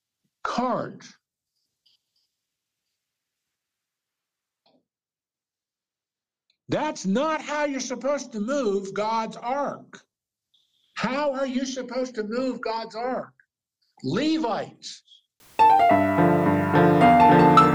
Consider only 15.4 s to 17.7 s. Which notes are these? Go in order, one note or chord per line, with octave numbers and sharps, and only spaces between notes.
A5
G5
F5
G2 E5
D3 F3
G2
D3 F3
E2 F5
A5
D3 F3
A5
E6